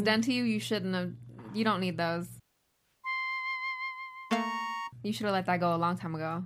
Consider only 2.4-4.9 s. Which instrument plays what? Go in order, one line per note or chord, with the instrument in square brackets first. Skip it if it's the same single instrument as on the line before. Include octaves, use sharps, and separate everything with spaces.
[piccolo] C6
[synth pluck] A3 A#3 F5 [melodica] A#5 C#6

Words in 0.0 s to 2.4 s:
done to you, you shouldn't have. You don't need those.